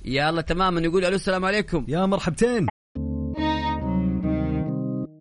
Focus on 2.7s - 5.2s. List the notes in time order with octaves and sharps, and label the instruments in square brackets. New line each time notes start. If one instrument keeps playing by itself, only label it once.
[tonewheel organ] D#2 D3 A3 C4
[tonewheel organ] D#2 D3 A3 C4 [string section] D#4
[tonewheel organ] D2 C3 G3 C4 D#4 [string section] F#3
[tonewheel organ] D2 C3 G3 C4 D#4 [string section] D#3
[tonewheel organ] C3 G3 C4 D#4